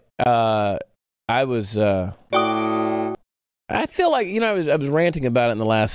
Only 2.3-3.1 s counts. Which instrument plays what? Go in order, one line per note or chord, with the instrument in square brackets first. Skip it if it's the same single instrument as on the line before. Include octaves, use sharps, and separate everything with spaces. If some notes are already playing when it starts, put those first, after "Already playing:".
[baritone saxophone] A2 [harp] F#4 F#5 D6 [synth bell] D5 G5 D#6